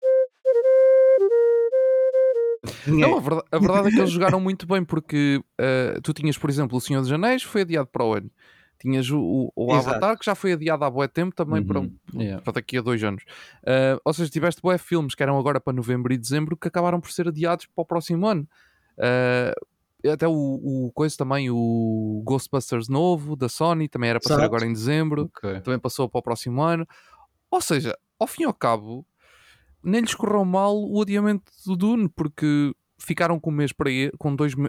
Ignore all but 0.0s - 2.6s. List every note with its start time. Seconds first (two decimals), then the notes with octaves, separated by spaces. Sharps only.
0.03 C5
0.45 C5
0.54 A#4
0.63 C5
1.19 G4
1.30 A#4
1.72 C5
2.13 C5
2.34 A#4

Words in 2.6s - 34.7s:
Não, a verdade, a verdade, é que eles jogaram muito bem porque uh, tu tinhas, por exemplo, O Senhor dos Anéis foi adiado para o ano. Tinhas o, o, o Avatar que já foi adiado há bué tempo também uhum. para, um, yeah. para daqui a dois anos. Uh, ou seja, tiveste bué filmes que eram agora para novembro e dezembro que acabaram por ser adiados para o próximo ano. Uh, até o, o coisa também, o Ghostbusters novo da Sony, também era para Exato. ser agora em dezembro, okay. também passou para o próximo ano. Ou seja, ao fim e ao cabo, nem lhes correu mal o adiamento do Dune, porque ficaram com um mês para ele, com dois,